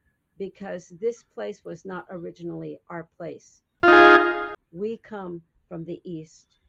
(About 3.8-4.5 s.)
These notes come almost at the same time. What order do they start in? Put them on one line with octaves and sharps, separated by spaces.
F4 D#4 G#4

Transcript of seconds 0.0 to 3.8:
because this place was not originally our place.